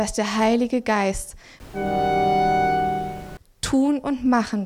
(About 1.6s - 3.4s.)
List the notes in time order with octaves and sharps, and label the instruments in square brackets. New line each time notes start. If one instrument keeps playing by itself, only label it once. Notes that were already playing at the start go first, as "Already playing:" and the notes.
[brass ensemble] F#2 D#3 F#5 [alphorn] G3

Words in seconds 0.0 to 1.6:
dass der Heilige Geist